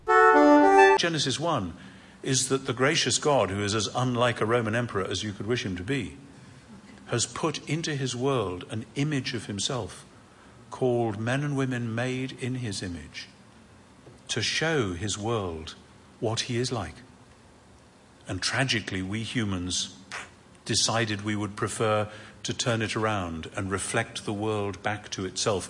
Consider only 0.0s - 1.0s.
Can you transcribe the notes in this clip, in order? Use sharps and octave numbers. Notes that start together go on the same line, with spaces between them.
F#4 A4
D4
G4
A5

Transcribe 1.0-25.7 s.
Genesis 1 is that the gracious God, who is as unlike a Roman emperor as you could wish him to be, has put into his world an image of himself called men and women made in his image to show his world what he is like. And tragically, we humans decided we would prefer to turn it around and reflect the world back to itself